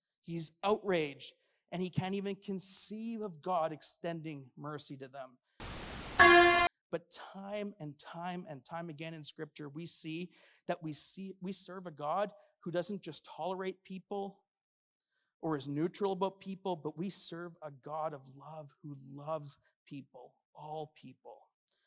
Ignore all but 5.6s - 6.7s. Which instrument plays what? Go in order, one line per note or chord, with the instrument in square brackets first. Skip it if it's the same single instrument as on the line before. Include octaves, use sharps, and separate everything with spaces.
[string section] F4 [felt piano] C#6 G#6 A6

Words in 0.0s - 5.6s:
He's outraged and he can't even conceive of God extending mercy to them.